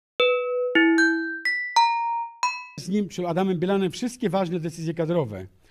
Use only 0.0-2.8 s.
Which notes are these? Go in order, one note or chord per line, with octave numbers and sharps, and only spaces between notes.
B4
E4
G6
B6
A#5
B5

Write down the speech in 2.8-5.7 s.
z nim, czy Adamem Bielanem, wszystkie ważne decyzje kadrowe.